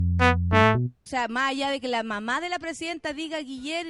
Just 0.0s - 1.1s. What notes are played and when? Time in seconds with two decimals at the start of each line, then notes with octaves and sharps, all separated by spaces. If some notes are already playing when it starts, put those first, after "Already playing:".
Already playing: F2
0.20 B3
0.52 G2 A3
0.63 A2
0.75 B2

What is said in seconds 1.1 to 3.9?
sea, más allá de que la mamá de la presidenta diga Guillermo